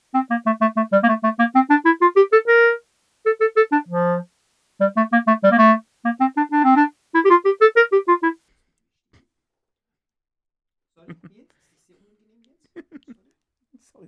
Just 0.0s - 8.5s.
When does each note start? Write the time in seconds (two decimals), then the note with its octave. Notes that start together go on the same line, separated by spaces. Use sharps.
0.14 C4
0.30 A#3
0.46 A3
0.61 A3
0.76 A3
0.92 G3
1.03 A#3
1.09 A3
1.24 A3
1.39 A#3
1.55 C4
1.70 D4
1.85 E4
2.01 F4
2.16 G4
2.32 A4
2.48 A#4
3.26 A4
3.41 A4
3.57 A4
3.72 D4
3.88 F3
4.81 G3
4.97 A3
5.12 A#3
5.27 A3
5.44 G3
5.51 A#3
5.58 A3
6.05 A#3
6.20 C4
6.37 D4
6.52 D4
6.64 C4
6.76 D4
7.14 E4
7.25 G4
7.30 F4
7.45 G4
7.61 A4
7.76 A#4
7.92 G4
8.08 F4
8.23 E4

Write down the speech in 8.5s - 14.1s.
Stiel. Soll ich jetzt? Ist das sehr unangenehm jetzt? Sorry.